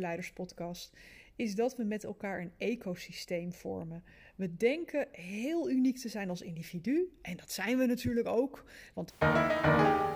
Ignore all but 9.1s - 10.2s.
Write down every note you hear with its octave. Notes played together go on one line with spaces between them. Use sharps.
F1 D#2 D#3 D#4
E4
D#4
F1 D#2 D#3 D4
G#4
G4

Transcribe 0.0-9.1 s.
Leiders podcast, is dat we met elkaar een ecosysteem vormen. We denken heel uniek te zijn als individu, en dat zijn we natuurlijk ook, want